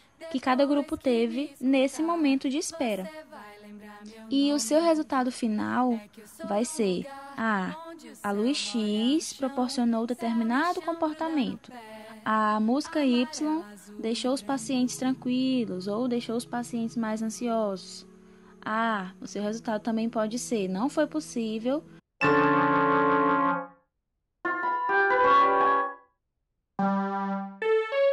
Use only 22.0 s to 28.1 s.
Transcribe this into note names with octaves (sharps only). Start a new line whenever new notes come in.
D3 F3 C#4 A6 E7
F4
B5
G4
B4
C#4
G3
G#5
G3
A4
C#5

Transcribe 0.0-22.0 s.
que cada grupo teve nesse momento de espera. E o seu resultado final vai ser: ah, a luz X proporcionou determinado comportamento. A música Y deixou os pacientes tranquilos ou deixou os pacientes mais ansiosos. Ah, o seu resultado também pode ser: não foi possível